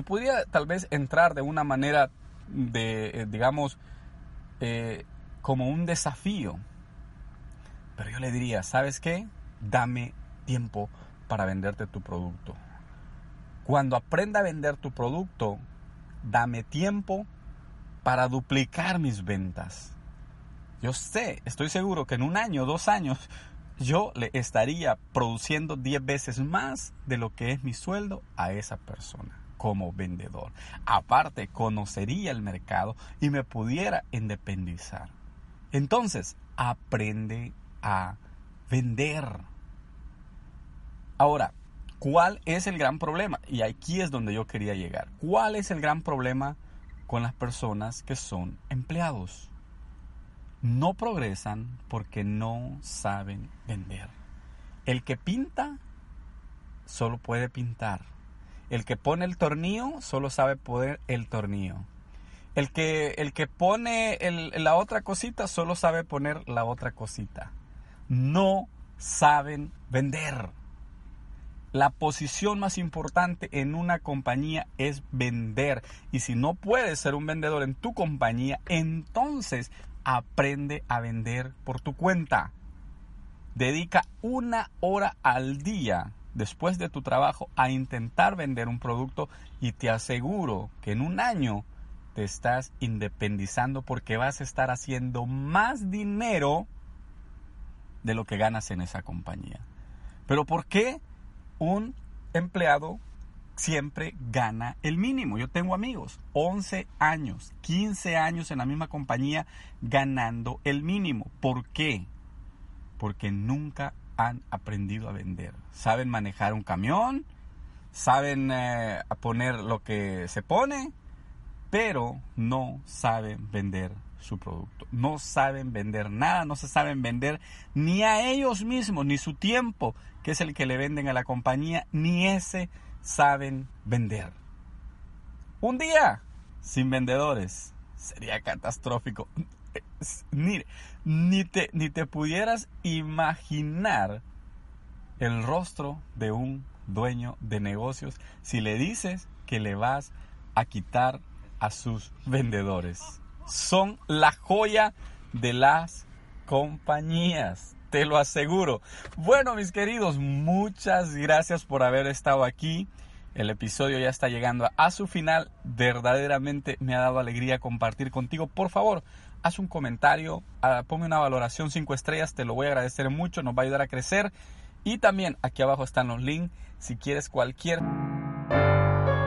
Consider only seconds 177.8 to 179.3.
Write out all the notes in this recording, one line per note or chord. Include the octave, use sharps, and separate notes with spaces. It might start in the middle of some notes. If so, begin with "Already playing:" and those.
Already playing: D2 C#3 E3
G1 G2 D3 D5
C#5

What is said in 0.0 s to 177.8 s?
podría tal vez entrar de una manera de, eh, digamos, eh, como un desafío. Pero yo le diría, ¿sabes qué? Dame tiempo para venderte tu producto. Cuando aprenda a vender tu producto, dame tiempo para duplicar mis ventas. Yo sé, estoy seguro que en un año, dos años, yo le estaría produciendo 10 veces más de lo que es mi sueldo a esa persona como vendedor. Aparte, conocería el mercado y me pudiera independizar. Entonces, aprende a vender. Ahora, ¿cuál es el gran problema? Y aquí es donde yo quería llegar. ¿Cuál es el gran problema con las personas que son empleados? No progresan porque no saben vender. El que pinta solo puede pintar. El que pone el tornillo solo sabe poner el tornillo. El que, el que pone la otra cosita solo sabe poner la otra cosita. No saben vender. La posición más importante en una compañía es vender. Y si no puedes ser un vendedor en tu compañía, entonces aprende a vender por tu cuenta. Dedica una hora al día después de tu trabajo a intentar vender un producto y te aseguro que en un año te estás independizando porque vas a estar haciendo más dinero de lo que ganas en esa compañía. Pero ¿por qué un empleado siempre gana el mínimo? Yo tengo amigos, 11 años, 15 años en la misma compañía ganando el mínimo. ¿Por qué? Porque nunca han aprendido a vender. Saben manejar un camión, saben eh, poner lo que se pone, pero no saben vender su producto. No saben vender nada, no se saben vender ni a ellos mismos, ni su tiempo, que es el que le venden a la compañía, ni ese saben vender. Un día sin vendedores sería catastrófico. Ni, ni, te, ni te pudieras imaginar el rostro de un dueño de negocios si le dices que le vas a quitar a sus vendedores. Son la joya de las compañías, te lo aseguro. Bueno, mis queridos, muchas gracias por haber estado aquí. El episodio ya está llegando a su final. Verdaderamente me ha dado alegría compartir contigo. Por favor, haz un comentario, ah, ponme una valoración 5 estrellas, te lo voy a agradecer mucho, nos va a ayudar a crecer. Y también aquí abajo están los links. Si quieres cualquier